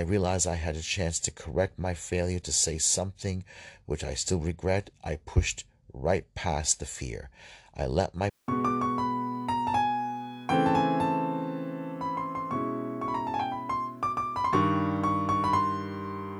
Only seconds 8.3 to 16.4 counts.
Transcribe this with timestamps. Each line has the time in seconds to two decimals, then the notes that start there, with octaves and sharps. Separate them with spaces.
8.48 B2 G#3 B3 C#6
8.65 D6
8.81 C#6
8.98 B5
9.48 A#5
9.67 A5
9.74 G#5
10.49 C#3 E3 A3 C4 G5
10.66 A5
10.75 G#5
11.00 A5
12.01 B5
12.17 C6
12.35 C6
12.51 B2 G#3 C#4 E4 C#6
13.01 C#6
13.08 B5
13.14 A#5
13.27 A5
13.34 G#5
13.39 G5
13.52 B5
13.69 C6
14.03 D6
14.17 D6
14.36 B5
14.44 C6
14.53 G2 D#3 G3 C#6
15.04 C#6
15.29 C#6
15.44 B5
15.53 C6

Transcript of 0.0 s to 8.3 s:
realized I had a chance to correct my failure to say something which I still regret, I pushed right past the fear. I let my